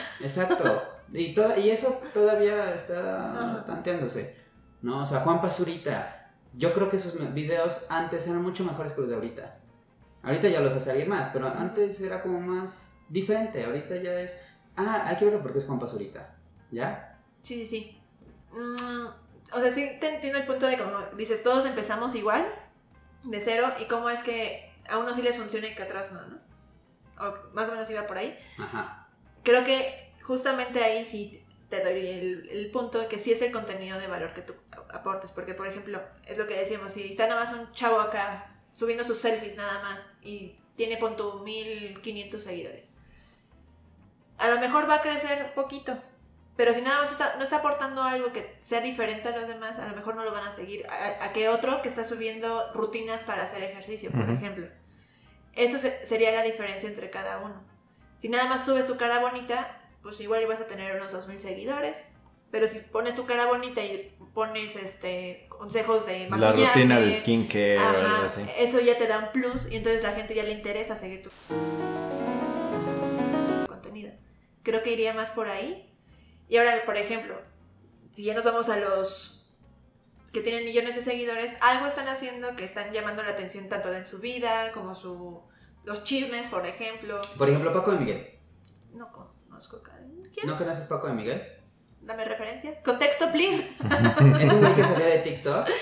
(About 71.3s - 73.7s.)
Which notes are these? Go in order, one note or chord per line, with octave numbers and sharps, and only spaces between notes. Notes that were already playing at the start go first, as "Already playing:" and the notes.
G#2 E3 A#4
F#4
E4
C#4
A#3
B3
D#4
E4
F#2 C#3 E3 G#4
C#4
C#4
B3
D#4
F#4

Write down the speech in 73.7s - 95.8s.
contenido. Creo que iría más por ahí. Y ahora, por ejemplo, si ya nos vamos a los que tienen millones de seguidores, algo están haciendo que están llamando la atención tanto en su vida como su los chismes, por ejemplo. Por ejemplo, Paco de Miguel. No conozco cada- ¿Quién? ¿No conoces Paco de Miguel? Dame referencia. Contexto, please. Es un güey que salió de TikTok.